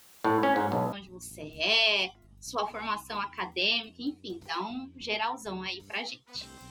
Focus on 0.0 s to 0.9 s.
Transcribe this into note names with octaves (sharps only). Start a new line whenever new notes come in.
A2
C#4
G#2
B1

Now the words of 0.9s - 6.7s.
onde você é, sua formação acadêmica, enfim, então geralzão aí pra gente.